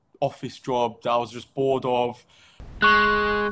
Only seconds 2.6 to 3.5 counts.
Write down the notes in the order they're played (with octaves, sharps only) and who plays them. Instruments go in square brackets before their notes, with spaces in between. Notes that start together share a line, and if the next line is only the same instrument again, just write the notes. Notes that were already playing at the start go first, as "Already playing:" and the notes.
[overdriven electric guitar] G#3 [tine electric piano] C#6 F#6